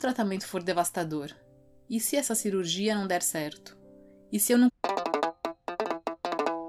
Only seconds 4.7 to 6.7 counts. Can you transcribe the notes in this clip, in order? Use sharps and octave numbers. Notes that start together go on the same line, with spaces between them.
F3
G3
F3
E3
D3
E3
E3
F3
A3
F3
E3
E3
F3
E3
D3
E3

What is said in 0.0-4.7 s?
tratamento for devastador? E se essa cirurgia não der certo? E se eu não